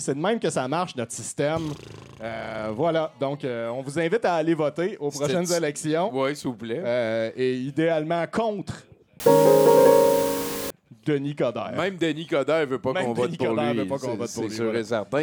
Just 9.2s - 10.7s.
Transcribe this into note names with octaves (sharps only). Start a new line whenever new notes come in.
D#3 G#3 C#4 A#4 C#5
G#4 C5
A#4 C#5
C5
A#4 C#5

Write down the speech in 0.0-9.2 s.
C'est de même que ça marche, notre système. Euh, voilà. Donc, euh, on vous invite à aller voter aux prochaines élections. Ouais, s'il vous plaît. Euh, et idéalement contre